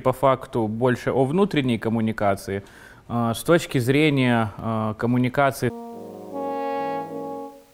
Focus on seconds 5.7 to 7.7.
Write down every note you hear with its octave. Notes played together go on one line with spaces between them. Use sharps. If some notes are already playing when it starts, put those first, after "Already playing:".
Already playing: A#3
G#2 F#3
A#3 C#4
G#2 E3
A#3 C#4